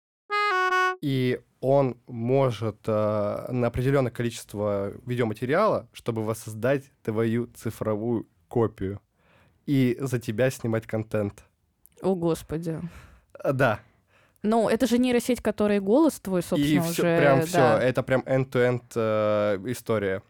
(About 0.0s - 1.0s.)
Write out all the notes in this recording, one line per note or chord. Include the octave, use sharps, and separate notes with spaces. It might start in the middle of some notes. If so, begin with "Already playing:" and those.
G#4
F#4
F#4